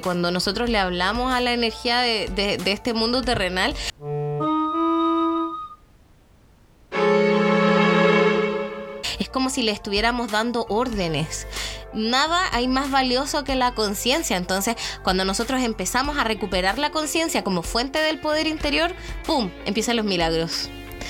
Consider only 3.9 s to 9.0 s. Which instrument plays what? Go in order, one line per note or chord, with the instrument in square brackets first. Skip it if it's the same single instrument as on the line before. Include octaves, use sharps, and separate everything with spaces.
[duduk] D3
[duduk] D#4 [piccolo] D#6
[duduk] E4
[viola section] F3 G#3 A4 C#5